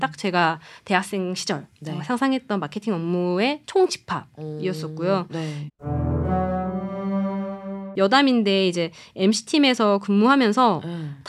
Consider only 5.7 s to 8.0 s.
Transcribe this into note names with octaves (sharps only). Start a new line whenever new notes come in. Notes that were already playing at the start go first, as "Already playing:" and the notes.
E2 B2 D3
F#3
G3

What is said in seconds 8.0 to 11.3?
여담인데 이제 MC팀에서 근무하면서 네.